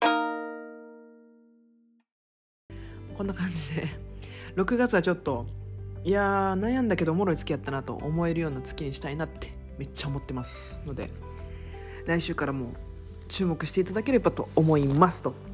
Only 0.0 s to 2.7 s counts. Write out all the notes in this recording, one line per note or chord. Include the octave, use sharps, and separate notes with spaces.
A#3 D#4 A#4